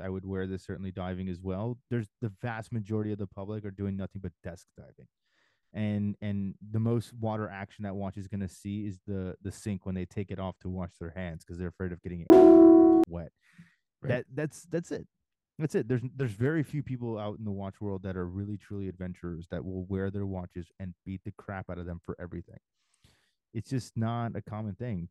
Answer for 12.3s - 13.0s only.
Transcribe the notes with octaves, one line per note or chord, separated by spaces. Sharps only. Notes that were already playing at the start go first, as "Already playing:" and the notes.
Already playing: E4 F#4